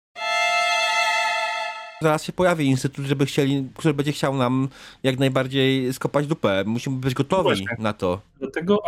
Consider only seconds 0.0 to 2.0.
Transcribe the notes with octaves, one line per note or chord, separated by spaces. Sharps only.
E5 F5 A5